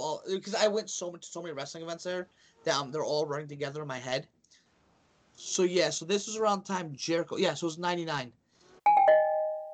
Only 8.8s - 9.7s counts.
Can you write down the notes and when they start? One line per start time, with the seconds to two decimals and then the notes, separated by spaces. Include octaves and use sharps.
8.86 G#5
8.97 G5
9.08 D#5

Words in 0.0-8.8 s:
all because I went so much so many wrestling events there that um, they're all running together in my head. So yeah, so this was around the time Jericho. Yeah, so it was '99.